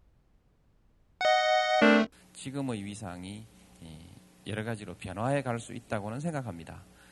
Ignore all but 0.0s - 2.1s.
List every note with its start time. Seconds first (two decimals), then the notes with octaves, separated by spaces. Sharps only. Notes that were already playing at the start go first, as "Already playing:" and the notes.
1.21 D#5 F#5
1.82 A3 C4 D4 A#4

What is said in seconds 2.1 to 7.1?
지금의 위상이 여러 가지로 변화해 갈 수 있다고는 생각합니다.